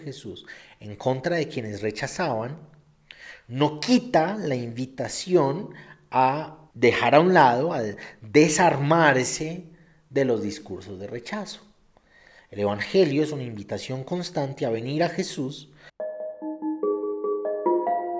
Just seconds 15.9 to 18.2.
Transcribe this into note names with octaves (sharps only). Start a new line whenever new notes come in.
D#5
D#5
D#4
D#4
G#4
G#4
G#4
D#5
F4
F5